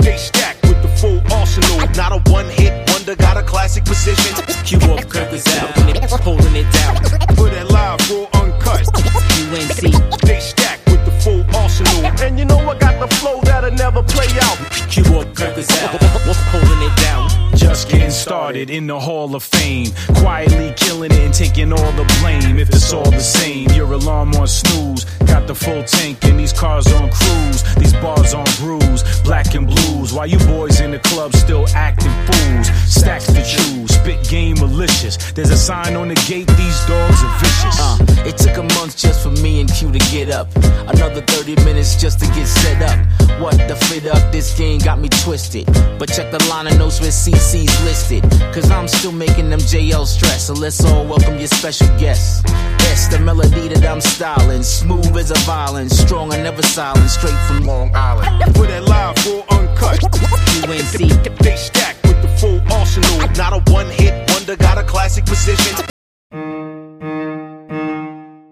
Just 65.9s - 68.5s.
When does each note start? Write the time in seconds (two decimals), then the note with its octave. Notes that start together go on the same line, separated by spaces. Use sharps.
66.32 D#3
67.01 D#3
67.70 D#3